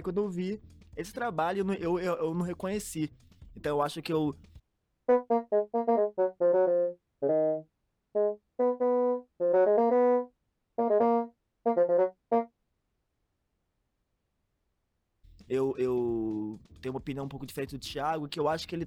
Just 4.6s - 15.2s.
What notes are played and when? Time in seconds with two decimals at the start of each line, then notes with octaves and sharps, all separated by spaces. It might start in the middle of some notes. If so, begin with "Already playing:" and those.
5.08 B3
5.30 A#3
5.52 G#3
5.74 A#3
5.88 A#3
5.97 G#3
6.18 F#3
6.41 F3
6.53 F#3
6.67 F3
7.22 C#3
7.28 D#3
8.15 G#3
8.59 B3
8.80 B3
9.40 F3
9.53 F#3
9.66 G#3
9.77 A#3
9.91 B3
10.78 A#3
10.89 G#3
11.00 A#3
11.66 A#3
11.77 F3
11.88 F3
11.98 F#3
12.32 A#3